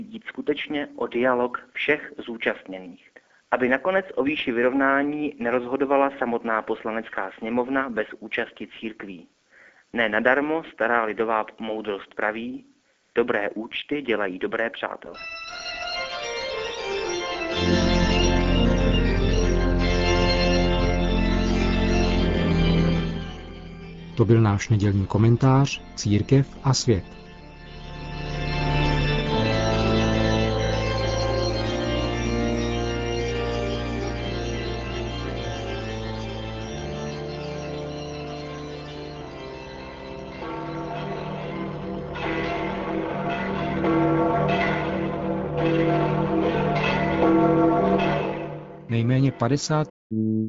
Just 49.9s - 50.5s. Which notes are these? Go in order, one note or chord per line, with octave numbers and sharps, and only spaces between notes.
A2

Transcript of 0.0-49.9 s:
jít skutečně o dialog všech zúčastněných. Aby nakonec o výši vyrovnání nerozhodovala samotná poslanecká sněmovna bez účasti církví. Ne nadarmo stará lidová moudrost praví, Dobré účty dělají dobré přátelé. To byl náš nedělní komentář Církev a svět. 50